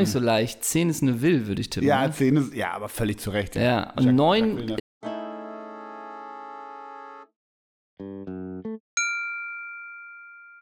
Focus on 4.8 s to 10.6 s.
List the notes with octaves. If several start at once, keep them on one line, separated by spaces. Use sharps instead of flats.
A3 C#4 D#4 E4 G#4 A4
G2
F#2
A3
F6 D7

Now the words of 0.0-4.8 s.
nicht so leicht. 10 ist eine Will, würde ich tippen. Ja, ne? 10 ist, ja, aber völlig zu Recht. Ja, und Jacques- 9 Jacques Villeneuve.